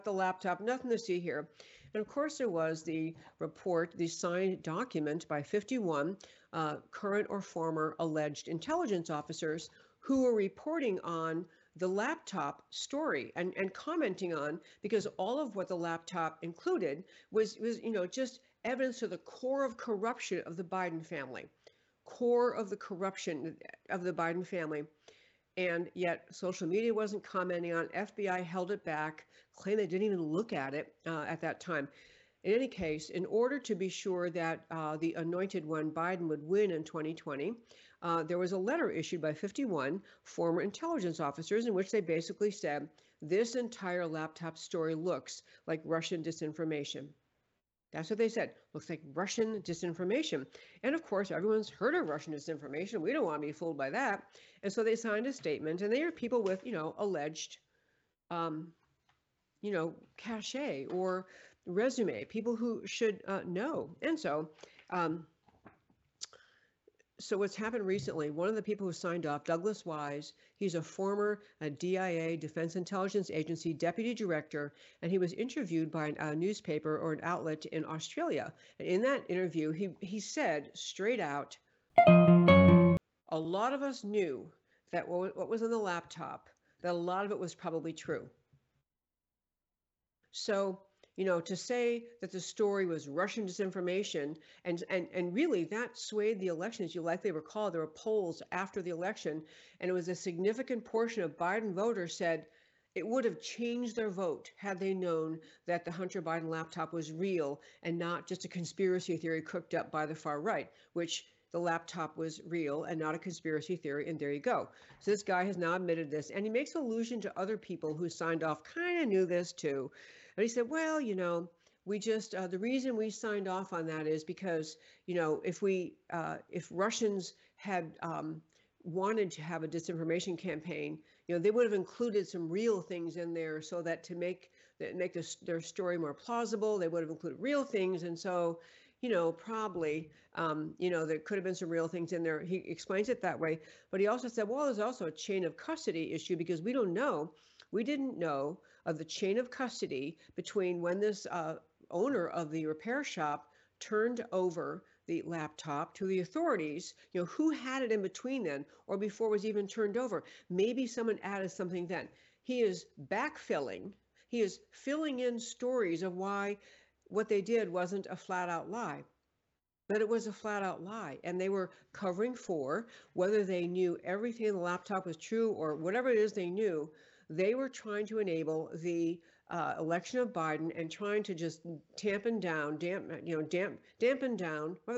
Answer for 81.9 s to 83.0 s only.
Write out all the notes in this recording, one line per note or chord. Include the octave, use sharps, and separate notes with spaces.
F5
F3 D#5
F3
F#2 C#5
F3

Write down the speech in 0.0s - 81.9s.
the laptop. Nothing to see here. And of course, there was the report, the signed document by 51 uh, current or former alleged intelligence officers who were reporting on the laptop story and, and commenting on because all of what the laptop included was was you know just evidence to the core of corruption of the Biden family, core of the corruption of the Biden family. And yet, social media wasn't commenting on. FBI held it back, claimed they didn't even look at it uh, at that time. In any case, in order to be sure that uh, the anointed one, Biden, would win in 2020, uh, there was a letter issued by 51 former intelligence officers in which they basically said this entire laptop story looks like Russian disinformation. That's what they said. Looks like Russian disinformation. And of course, everyone's heard of Russian disinformation. We don't want to be fooled by that. And so they signed a statement, and they are people with, you know, alleged, um, you know, cachet or resume, people who should uh, know. And so um, so what's happened recently, one of the people who signed off, Douglas Wise, he's a former uh, DIA, Defense Intelligence Agency deputy director, and he was interviewed by an, a newspaper or an outlet in Australia. And in that interview, he, he said straight out,